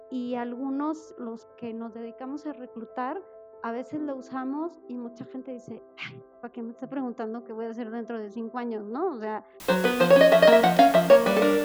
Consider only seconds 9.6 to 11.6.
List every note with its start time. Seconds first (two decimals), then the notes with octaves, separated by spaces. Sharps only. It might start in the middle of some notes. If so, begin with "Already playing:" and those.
9.68 F#3 C5
9.84 B3 B4
10.00 F3 C5
10.10 C#5
10.16 C#4 D#5
10.32 F3 E5
10.42 D#5
10.47 A#3 E5
10.63 F3 F#5
10.79 C#4 F5
10.94 F3 E5
11.10 A#3 C#5
11.26 G3 B4
11.36 A4
11.42 D4 A#4